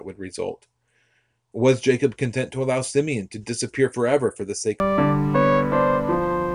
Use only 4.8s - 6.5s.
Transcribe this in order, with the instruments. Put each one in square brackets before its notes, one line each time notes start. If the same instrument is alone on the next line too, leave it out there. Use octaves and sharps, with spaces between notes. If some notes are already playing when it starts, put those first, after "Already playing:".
Already playing: [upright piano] G3 [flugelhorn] D5
[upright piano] D3
[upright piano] B3 [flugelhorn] C#5
[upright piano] D4 [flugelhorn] C5
[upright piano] F3 [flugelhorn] C5